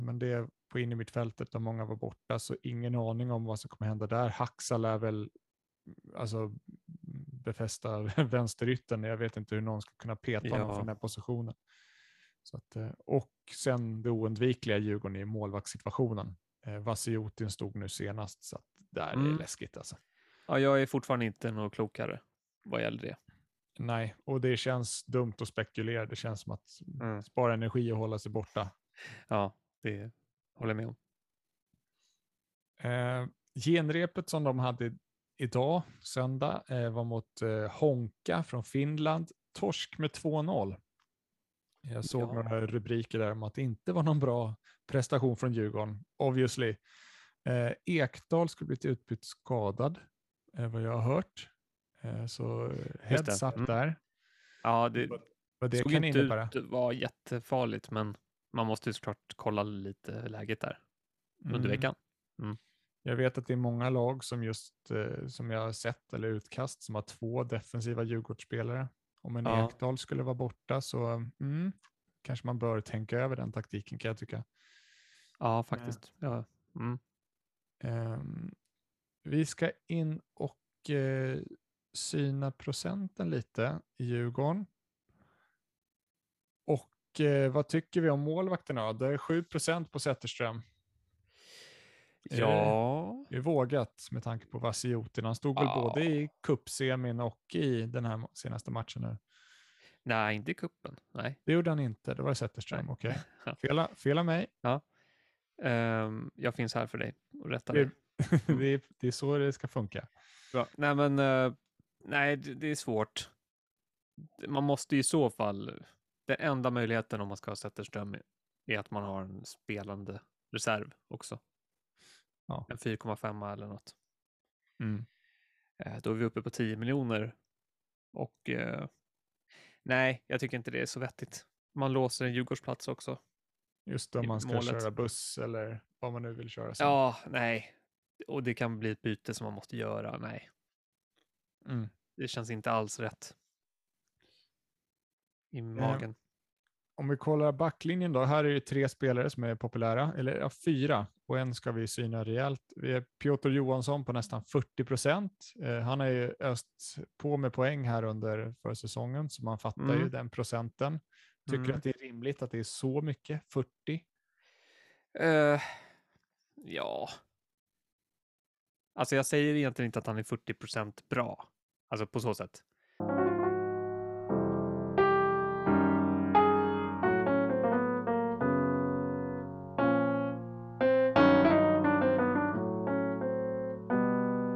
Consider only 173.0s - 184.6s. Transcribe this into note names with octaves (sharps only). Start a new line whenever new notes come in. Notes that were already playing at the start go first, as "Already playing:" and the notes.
Already playing: G#2 F3
C#4
F#4
F4
F4
F#4
F2 C3 E3 G3
G4
F#2 D#3 G3
G#4
A2 F#3 F#4
C#4
C4
A#3
B3
A#3
F#2 C#3 F#3 B3
A#2 F3 C#4
C4
G2 D#3 F#3 C#4
E4
D#4
D4
C4
B3
D4
A2 F#3
C#4
C4
B2 G3 B3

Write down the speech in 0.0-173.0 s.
Men det är på in i mittfältet där många var borta, så ingen aning om vad som kommer hända där. Haxal är väl alltså, befästa vänsterytten. Jag vet inte hur någon ska kunna peta honom Ja. från den här positionen. Så att, eh, och sen det oundvikliga Djurgården i målvaktssituationen. Eh, Vasiotin stod nu senast, så att där är Mm. det läskigt alltså. Ja, jag är fortfarande inte något klokare vad gäller det. Nej, och det känns dumt att spekulera. Det känns som att Mm. spara energi och hålla sig borta. Ja, det håller jag med om. Eh, genrepet som de hade idag, söndag, eh, var mot eh, Honka från Finland. Torsk med 2-0. Jag såg Ja. några rubriker där om att det inte var någon bra prestation från Djurgården, obviously. Eh, Ekdal skulle blivit utbytt skadad, eh, vad jag har hört. Eh, så eh, heads up Mm. där. Ja, det, Vad det såg kan inte innebära. ut vara jättefarligt, men man måste ju såklart kolla lite läget där under Mm. veckan. Jag vet att det är många lag som just eh, som jag har sett eller utkast som har två defensiva Djurgårdsspelare. Om en Ja. Ekdal skulle vara borta så mm, kanske man bör tänka över den taktiken kan jag tycka. Ja, faktiskt. Ja. Mm. Ehm, vi ska in och eh, syna procenten lite i Djurgården. Och eh, vad tycker vi om målvakterna? Det är 7 procent på Zetterström. Det- Ja, Det är vågat med tanke på Vasiotin. Han stod väl Ja. både i cupsemin och i den här senaste matchen nu. nej, inte i kuppen. Nej. Det gjorde han inte. Det var Zetterström. Okej. Ja. Fel, fel av mig. Ehm, jag finns här för dig och rättar Det, dig. det, är, det är så det ska funka. Bra. Nej, men eh, nej, det, är svårt. Man måste i så fall, den enda möjligheten om man ska ha Zetterström är att man har en spelande reserv också. Ja. En 4,5 eller något. Mm. Eh, Då är vi uppe på 10 miljoner. Och eh, nej, jag tycker inte det är så vettigt. Man låser en Djurgårdsplats också. Just om man ska målet. köra buss eller vad man nu vill köra. sen. Ja, nej. Och det kan bli ett byte som man måste göra. Nej, Mm. det känns inte alls rätt. I magen. Om vi kollar backlinjen då. Här är det tre spelare som är populära. Eller ja, fyra. Och en ska vi syna rejält. Vi är Piotr Johansson på nästan 40 procent. Eh, han har ju öst på med poäng här under försäsongen. Så man fattar Mm. ju den procenten. Tycker Mm. att det är rimligt att det är så mycket? 40? Eh, ja. Alltså jag säger egentligen inte att han är 40% bra. Alltså på så sätt.